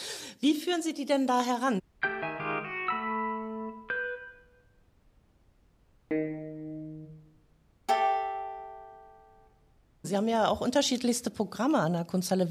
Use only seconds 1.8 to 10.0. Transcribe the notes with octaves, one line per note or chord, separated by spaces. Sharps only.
A3 G4 G5 G6
D#3 E5 G#5
D#3 G#3 F4 G4
F#4
A3 B5 E6
B4 G6
D#3
G4 A4 E5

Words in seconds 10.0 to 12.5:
Sie haben ja auch unterschiedlichste Programme an der Kunsthalle.